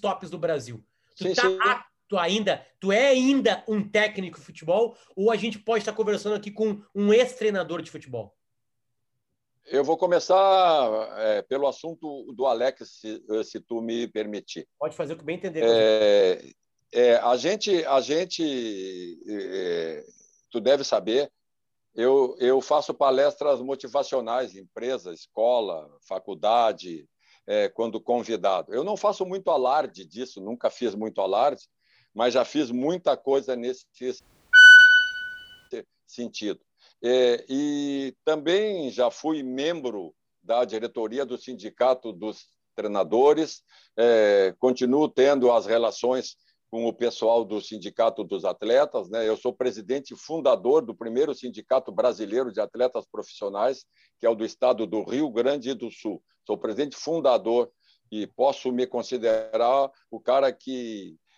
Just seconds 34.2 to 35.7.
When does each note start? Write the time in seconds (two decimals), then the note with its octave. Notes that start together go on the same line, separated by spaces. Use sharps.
34.53 F#6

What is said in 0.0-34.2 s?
tops do Brasil. Tu sim, tá sim. apto ainda, tu é ainda um técnico de futebol, ou a gente pode estar conversando aqui com um ex-treinador de futebol? Eu vou começar é, pelo assunto do Alex, se, se, tu me permitir. Pode fazer o que bem entender. É, é, a gente, a gente, é, tu deve saber, eu, eu faço palestras motivacionais em empresa, escola, faculdade, é, quando convidado. Eu não faço muito alarde disso, nunca fiz muito alarde, mas já fiz muita coisa nesse